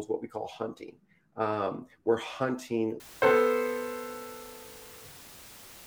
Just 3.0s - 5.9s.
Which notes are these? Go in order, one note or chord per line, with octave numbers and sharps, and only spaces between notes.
B3 A4 C5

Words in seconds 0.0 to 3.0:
is what we call hunting. Um, we're hunting